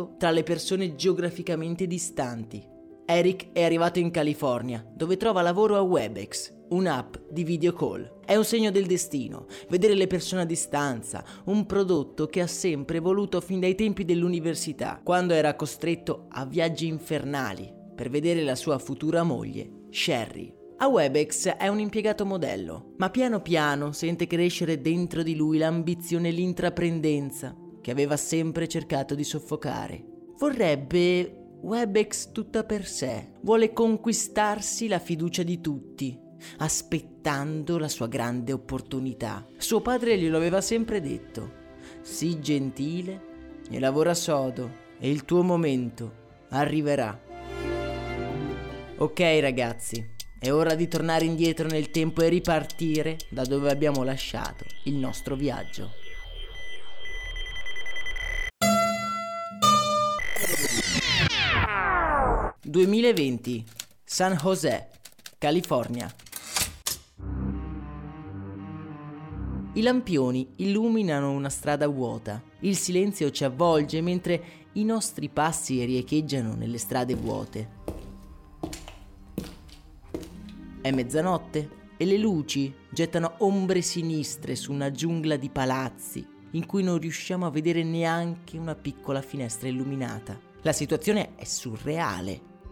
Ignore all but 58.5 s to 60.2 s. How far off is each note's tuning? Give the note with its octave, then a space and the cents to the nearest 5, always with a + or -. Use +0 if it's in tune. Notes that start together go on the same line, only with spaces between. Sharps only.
E5 +40
D5 +40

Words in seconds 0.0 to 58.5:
tra le persone geograficamente distanti. Eric è arrivato in California, dove trova lavoro a Webex, un'app di video call. È un segno del destino, vedere le persone a distanza, un prodotto che ha sempre voluto fin dai tempi dell'università, quando era costretto a viaggi infernali per vedere la sua futura moglie, Sherry. A Webex è un impiegato modello, ma piano piano sente crescere dentro di lui l'ambizione e l'intraprendenza che aveva sempre cercato di soffocare. Vorrebbe Webex tutta per sé, vuole conquistarsi la fiducia di tutti, aspettando la sua grande opportunità. Suo padre glielo aveva sempre detto, sii gentile e lavora sodo e il tuo momento arriverà. Ok ragazzi, è ora di tornare indietro nel tempo e ripartire da dove abbiamo lasciato il nostro viaggio.